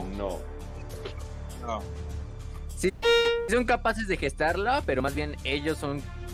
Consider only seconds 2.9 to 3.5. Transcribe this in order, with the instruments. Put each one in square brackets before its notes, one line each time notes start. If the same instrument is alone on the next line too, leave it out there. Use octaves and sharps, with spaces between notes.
[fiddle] A#4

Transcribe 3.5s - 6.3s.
son capaces de gestarla, pero más bien ellos son